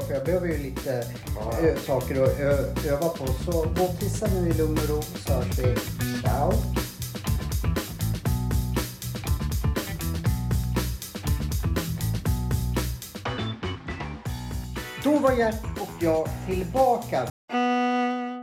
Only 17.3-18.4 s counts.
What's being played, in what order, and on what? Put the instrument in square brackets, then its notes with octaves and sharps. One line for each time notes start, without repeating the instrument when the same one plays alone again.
[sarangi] B3